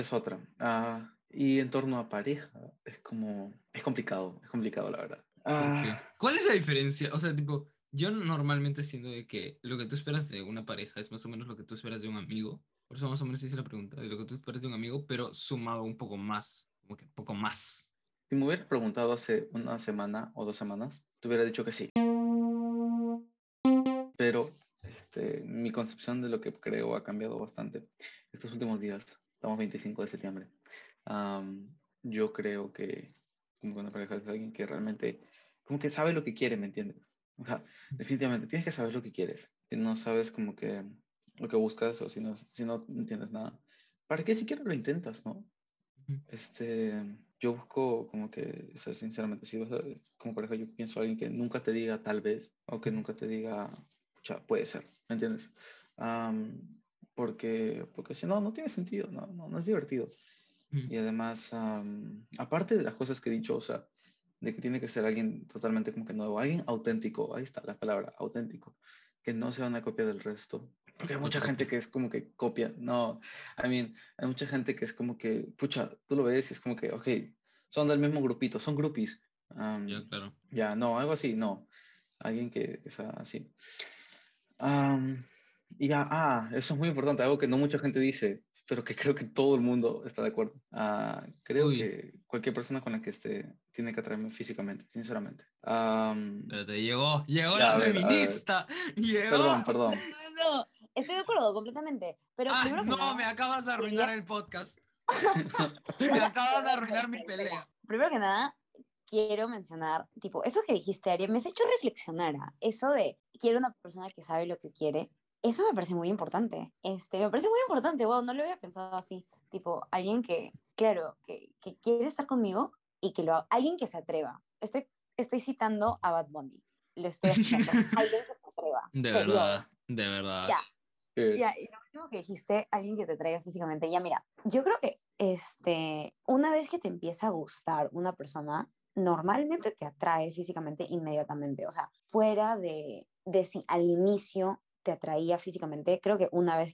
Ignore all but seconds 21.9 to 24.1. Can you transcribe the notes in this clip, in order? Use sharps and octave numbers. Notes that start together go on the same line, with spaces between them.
A#3
C4
C4